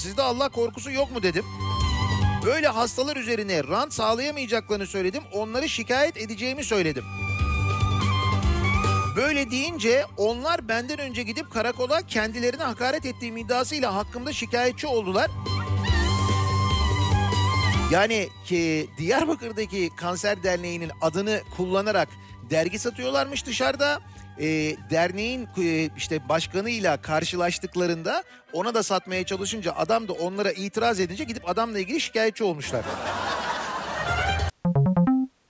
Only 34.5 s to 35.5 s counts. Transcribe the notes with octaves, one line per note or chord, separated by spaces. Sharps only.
F3
C#3
F#3
F3
C4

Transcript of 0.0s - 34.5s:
Sizde Allah korkusu yok mu dedim. Böyle hastalar üzerine rant sağlayamayacaklarını söyledim. Onları şikayet edeceğimi söyledim. Böyle deyince onlar benden önce gidip karakola kendilerine hakaret ettiğim iddiasıyla hakkımda şikayetçi oldular. Yani ki Diyarbakır'daki kanser derneğinin adını kullanarak dergi satıyorlarmış dışarıda. E, derneğin e, işte başkanıyla karşılaştıklarında ona da satmaya çalışınca adam da onlara itiraz edince gidip adamla ilgili şikayetçi olmuşlar.